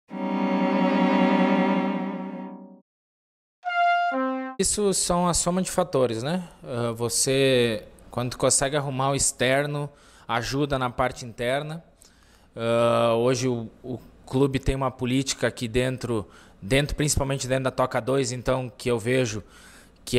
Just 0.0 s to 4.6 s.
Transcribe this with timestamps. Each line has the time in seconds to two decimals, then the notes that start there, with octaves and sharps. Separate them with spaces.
0.13 F#3 G3 B3 C#4 D#4
3.66 F5
4.13 C4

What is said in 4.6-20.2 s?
isso são a soma de fatores, né? Uh, você, quando consegue arrumar o externo, ajuda na parte interna. Uh, hoje o, o clube tem uma política aqui dentro, dentro principalmente dentro da Toca 2, então que eu vejo que